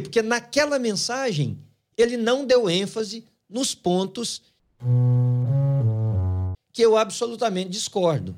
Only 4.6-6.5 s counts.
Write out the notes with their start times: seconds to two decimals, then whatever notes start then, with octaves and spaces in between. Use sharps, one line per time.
4.83 B2
5.48 C#3
5.81 A2
6.13 F#2